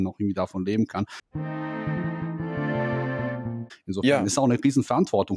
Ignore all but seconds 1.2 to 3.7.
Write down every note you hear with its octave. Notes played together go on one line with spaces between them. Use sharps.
D#3 A3 C4 D#4
D#3
F3
E3
E3
E3 A3 C4 F4 A4 D5
D3
C3
C3
B2
A#2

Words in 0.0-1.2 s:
noch irgendwie davon leben kann.